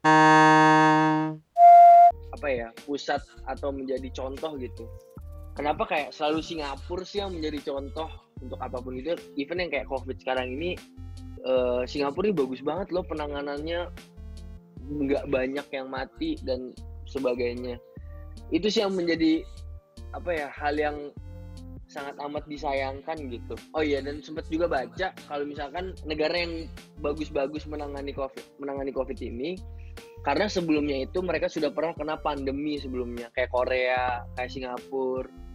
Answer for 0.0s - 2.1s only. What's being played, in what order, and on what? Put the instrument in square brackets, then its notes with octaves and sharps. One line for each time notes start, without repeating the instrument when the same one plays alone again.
[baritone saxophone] D#3
[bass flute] F5